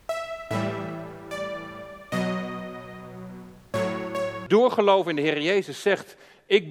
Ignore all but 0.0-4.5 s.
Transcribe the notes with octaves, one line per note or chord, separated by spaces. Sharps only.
E5
A2 E3 G3 E5
D5
B2 F#3 D#5
A2 F#3 C#5
C#5